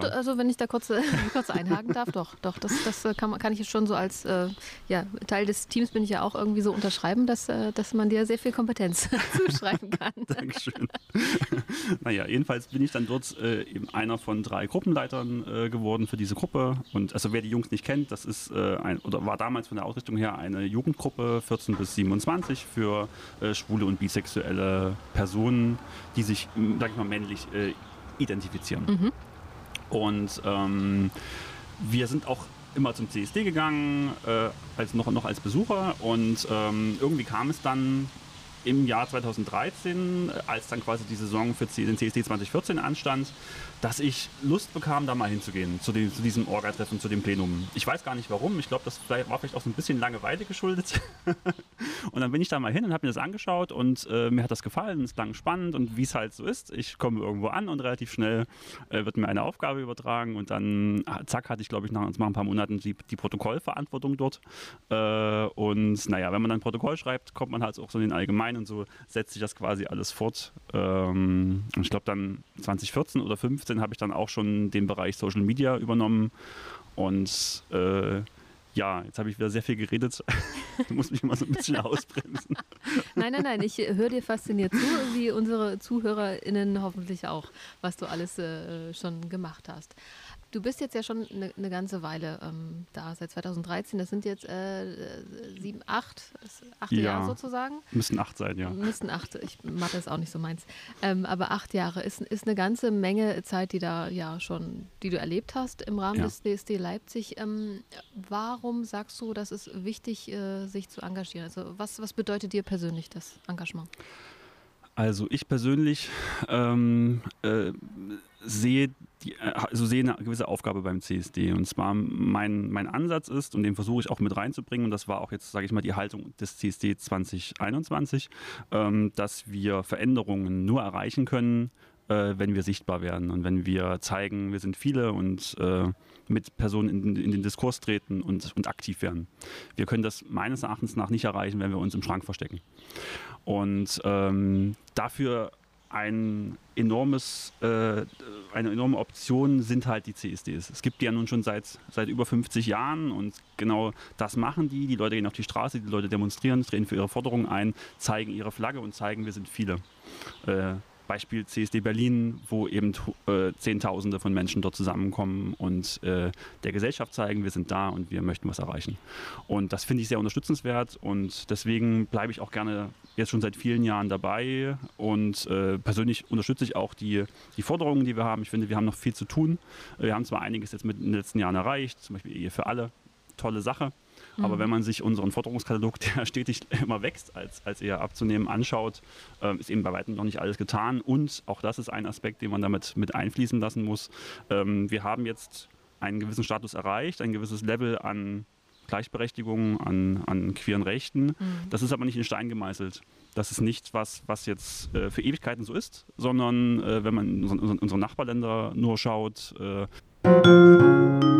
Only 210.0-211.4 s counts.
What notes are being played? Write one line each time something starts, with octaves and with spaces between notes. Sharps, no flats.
F3 F#3
F3 F4
C#3
D#4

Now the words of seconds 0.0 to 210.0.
also wenn ich da kurz, kurz einhaken darf, doch, doch, das, das kann, kann ich schon so als äh, ja, Teil des Teams bin ich ja auch irgendwie so unterschreiben, dass, äh, dass man dir sehr viel Kompetenz zuschreiben kann. Dankeschön. naja, jedenfalls bin ich dann dort äh, eben einer von drei Gruppenleitern äh, geworden für diese Gruppe. Und also wer die Jungs nicht kennt, das ist äh, ein, oder war damals von der Ausrichtung her eine Jugendgruppe 14 bis 27 für für äh, schwule und bisexuelle Personen, die sich, sag ich mal, männlich äh, identifizieren. Mhm. Und ähm, wir sind auch immer zum CSD gegangen, äh, als noch, noch als Besucher. Und ähm, irgendwie kam es dann im Jahr 2013, als dann quasi die Saison für den CSD 2014 anstand, dass ich Lust bekam, da mal hinzugehen, zu, dem, zu diesem Orga-Treffen, zu dem Plenum. Ich weiß gar nicht warum. Ich glaube, das war vielleicht auch so ein bisschen Langeweile geschuldet. und dann bin ich da mal hin und habe mir das angeschaut und äh, mir hat das gefallen, es klang spannend und wie es halt so ist, ich komme irgendwo an und relativ schnell äh, wird mir eine Aufgabe übertragen und dann, ah, zack, hatte ich, glaube ich, nach, nach, ein paar Monaten die, die Protokollverantwortung dort. Äh, und naja, wenn man dann ein Protokoll schreibt, kommt man halt auch so in den allgemeinen und so setzt sich das quasi alles fort. Ähm, ich glaube dann 2014 oder 2015 habe ich dann auch schon den Bereich Social Media übernommen und äh, ja, jetzt habe ich wieder sehr viel geredet. du musst mich immer so ein bisschen ausbremsen. Nein, nein, nein, ich höre dir fasziniert zu, wie unsere ZuhörerInnen hoffentlich auch, was du alles äh, schon gemacht hast. Du bist jetzt ja schon eine, eine ganze Weile ähm, da, seit 2013. Das sind jetzt äh, sieben, acht, das achte Ja. Jahr sozusagen. Müssten acht sein, ja. Müssten acht, ich Mathe ist auch nicht so meins. Ähm, aber acht Jahre ist, ist eine ganze Menge Zeit, die da ja schon, die du erlebt hast im Rahmen Ja. des DSD Leipzig. Ähm, warum sagst du, dass es wichtig, äh, sich zu engagieren? Also was, was bedeutet dir persönlich das Engagement? Also ich persönlich ähm, äh, sehe, die, äh, also sehe eine gewisse Aufgabe beim CSD. Und zwar mein, mein Ansatz ist, und den versuche ich auch mit reinzubringen, und das war auch jetzt, sage ich mal, die Haltung des CSD 2021, ähm, dass wir Veränderungen nur erreichen können, äh, wenn wir sichtbar werden und wenn wir zeigen, wir sind viele und äh, mit Personen in, in den Diskurs treten und, und aktiv werden. Wir können das meines Erachtens nach nicht erreichen, wenn wir uns im Schrank verstecken. Und ähm, dafür ein enormes, äh, eine enorme Option sind halt die CSDs. Es gibt die ja nun schon seit, seit über 50 Jahren und genau das machen die. Die Leute gehen auf die Straße, die Leute demonstrieren, treten für ihre Forderungen ein, zeigen ihre Flagge und zeigen, wir sind viele. Äh, Beispiel CSD Berlin, wo eben äh, Zehntausende von Menschen dort zusammenkommen und äh, der Gesellschaft zeigen, wir sind da und wir möchten was erreichen. Und das finde ich sehr unterstützenswert und deswegen bleibe ich auch gerne jetzt schon seit vielen Jahren dabei und äh, persönlich unterstütze ich auch die, die Forderungen, die wir haben. Ich finde, wir haben noch viel zu tun. Wir haben zwar einiges jetzt mit in den letzten Jahren erreicht, zum Beispiel Ehe für alle, tolle Sache. Aber wenn man sich unseren Forderungskatalog, der stetig immer wächst, als, als eher abzunehmen, anschaut, ähm, ist eben bei weitem noch nicht alles getan. Und auch das ist ein Aspekt, den man damit mit einfließen lassen muss. Ähm, wir haben jetzt einen gewissen Status erreicht, ein gewisses Level an Gleichberechtigung, an, an queeren Rechten. Das ist aber nicht in Stein gemeißelt. Das ist nicht was, was jetzt äh, für Ewigkeiten so ist, sondern äh, wenn man in unsere, unsere Nachbarländer nur schaut, äh,